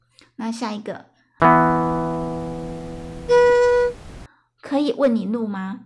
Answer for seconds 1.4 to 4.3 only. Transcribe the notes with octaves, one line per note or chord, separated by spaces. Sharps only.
E3 B3
B4